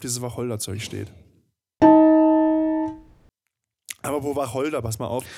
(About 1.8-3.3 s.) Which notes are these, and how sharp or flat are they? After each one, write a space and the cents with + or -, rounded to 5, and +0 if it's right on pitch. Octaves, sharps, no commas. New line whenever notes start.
D#4 +25 A5 +0